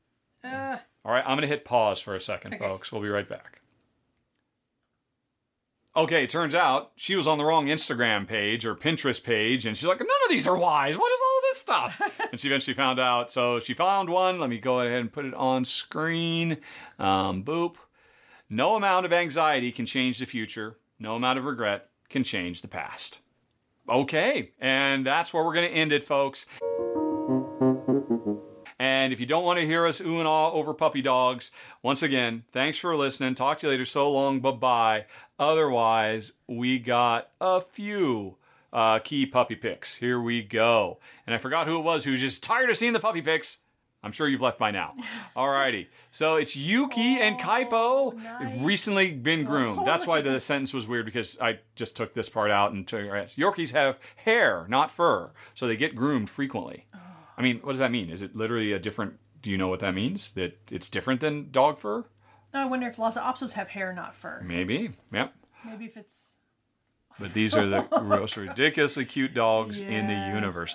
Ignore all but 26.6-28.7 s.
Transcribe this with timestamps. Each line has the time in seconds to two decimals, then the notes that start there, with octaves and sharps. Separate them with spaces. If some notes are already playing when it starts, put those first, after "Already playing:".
Already playing: A#4 C#5
26.79 F4
26.95 D#4
27.12 D#4
27.28 C3
27.61 C3
27.88 C3
27.92 C#3
28.10 A#2
28.26 G#2